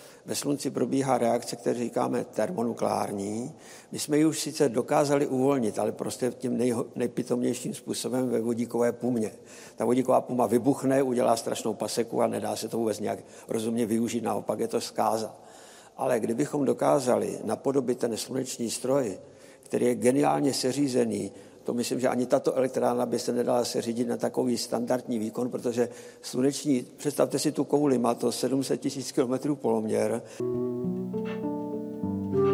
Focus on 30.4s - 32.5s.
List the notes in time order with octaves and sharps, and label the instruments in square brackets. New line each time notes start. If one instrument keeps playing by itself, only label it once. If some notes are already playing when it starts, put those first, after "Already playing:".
Already playing: [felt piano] B2 E4 [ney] F#4
[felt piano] B2
F#3
A3
D4
A3
G2
[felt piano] C#3 [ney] G4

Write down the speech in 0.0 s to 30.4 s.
Ve slunci probíhá reakce, které říkáme termonukleární. My jsme ji už sice dokázali uvolnit, ale prostě tím nej, nejpitomnějším způsobem ve vodíkové pumě. Ta vodíková puma vybuchne, udělá strašnou paseku a nedá se to vůbec nějak rozumně využít, naopak je to zkáza. Ale kdybychom dokázali napodobit ten sluneční stroj, který je geniálně seřízený, to myslím, že ani tato elektrárna by se nedala se řídit na takový standardní výkon, protože sluneční, představte si tu kouli, má to 700 tisíc km poloměr,